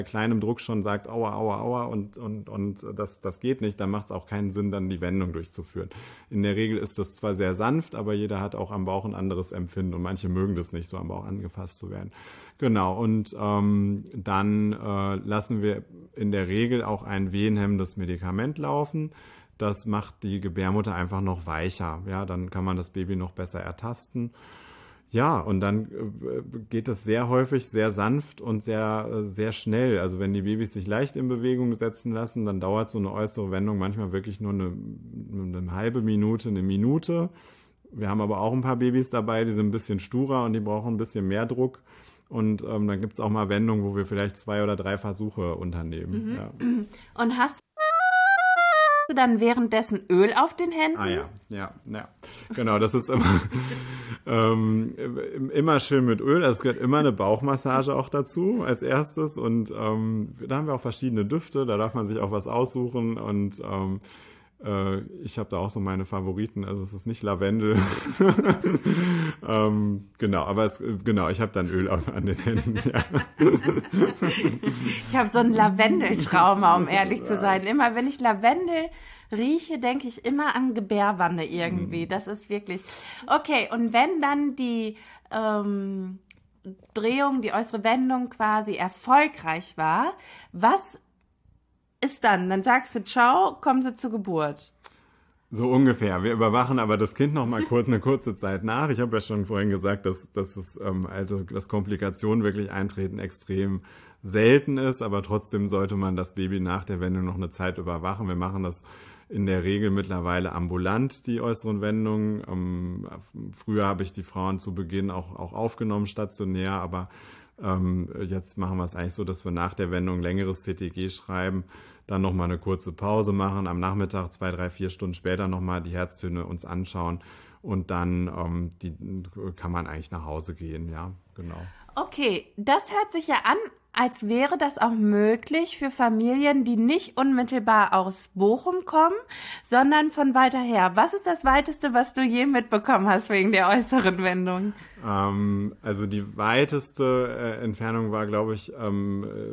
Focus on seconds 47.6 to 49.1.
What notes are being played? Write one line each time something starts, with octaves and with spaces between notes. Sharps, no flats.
D#5
E5
F#5
F#5
G5
F5
F#5
F5
D#5
D5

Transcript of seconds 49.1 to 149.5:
du dann währenddessen Öl auf den Händen? Ah ja, ja, ja. Genau, das ist immer, ähm, immer schön mit Öl. Also es gehört immer eine Bauchmassage auch dazu als erstes. Und ähm, da haben wir auch verschiedene Düfte, da darf man sich auch was aussuchen. Und ähm, äh, ich habe da auch so meine Favoriten. Also es ist nicht Lavendel. ähm, genau, aber es, genau, ich habe dann Öl an den Händen. Ja. ich habe so ein Lavendeltrauma, um ehrlich zu sein. Immer wenn ich Lavendel rieche, denke ich immer an Gebärwanne irgendwie. Mhm. Das ist wirklich okay. Und wenn dann die ähm, Drehung, die äußere Wendung quasi erfolgreich war, was ist dann? Dann sagst du Ciao, kommen sie zur Geburt. So ungefähr. Wir überwachen aber das Kind noch mal kurz eine kurze Zeit nach. Ich habe ja schon vorhin gesagt, dass, dass es ähm, also, dass Komplikationen wirklich eintreten extrem selten ist, aber trotzdem sollte man das Baby nach der Wendung noch eine Zeit überwachen. Wir machen das in der Regel mittlerweile ambulant, die äußeren Wendungen. Ähm, früher habe ich die Frauen zu Beginn auch, auch aufgenommen, stationär, aber ähm, jetzt machen wir es eigentlich so, dass wir nach der Wendung längeres CTG schreiben, dann nochmal eine kurze Pause machen, am Nachmittag zwei, drei, vier Stunden später nochmal die Herztöne uns anschauen und dann ähm, die, kann man eigentlich nach Hause gehen, ja, genau. Okay, das hört sich ja an, als wäre das auch möglich für Familien, die nicht unmittelbar aus Bochum kommen, sondern von weiter her. Was ist das weiteste, was du je mitbekommen hast wegen der äußeren Wendung? Ähm, also die weiteste äh, Entfernung war, glaube ich, ähm,